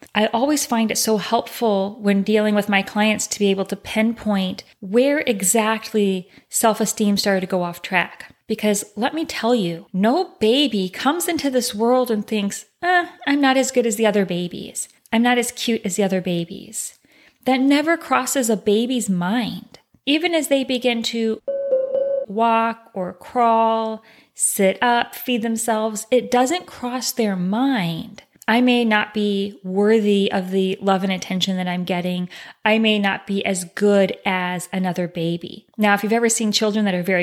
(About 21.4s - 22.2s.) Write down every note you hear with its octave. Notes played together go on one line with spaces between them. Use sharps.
C#5
C5
C#5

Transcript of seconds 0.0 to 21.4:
I always find it so helpful when dealing with my clients to be able to pinpoint where exactly self esteem started to go off track. Because let me tell you, no baby comes into this world and thinks, eh, I'm not as good as the other babies. I'm not as cute as the other babies. That never crosses a baby's mind. Even as they begin to